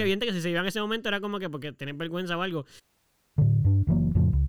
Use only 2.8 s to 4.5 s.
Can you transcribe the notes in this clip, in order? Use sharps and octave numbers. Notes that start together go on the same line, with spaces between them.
A2 D3
G2 D4
F#1 E3 F#3 A#3
F2 A2 C#3 F3
C#2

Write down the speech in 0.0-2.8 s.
que evidente que si se iban en ese momento era como que porque tienen vergüenza o algo.